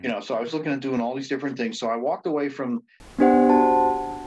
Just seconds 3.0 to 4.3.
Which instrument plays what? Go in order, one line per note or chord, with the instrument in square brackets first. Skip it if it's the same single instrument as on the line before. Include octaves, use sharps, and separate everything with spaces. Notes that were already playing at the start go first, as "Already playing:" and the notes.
[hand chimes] B3 D4 G4 C5 F#5
F#4 C5 F#5 A5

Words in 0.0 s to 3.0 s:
You know, so I was looking at doing all these different things. So I walked away from